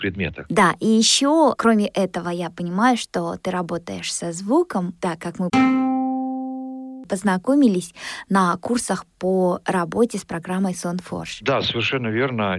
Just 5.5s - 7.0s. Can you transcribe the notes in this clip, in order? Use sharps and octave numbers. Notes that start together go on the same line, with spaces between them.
C4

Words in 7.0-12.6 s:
познакомились на курсах по работе с программой SonForge. Да, совершенно верно.